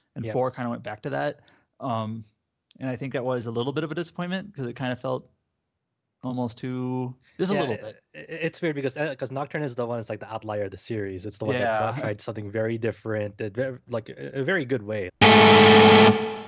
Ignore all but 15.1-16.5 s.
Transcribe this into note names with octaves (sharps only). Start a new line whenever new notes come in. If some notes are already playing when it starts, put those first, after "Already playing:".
G#2 A3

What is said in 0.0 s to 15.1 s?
and. 4 kind of went back to that. Um and I think that was a little bit of a disappointment because it kind of felt almost too just a little bit. it- it's weird because because Nocturne is the one that's like the outlier of the series. It's the one Yeah. that tried something very different, like a very good way.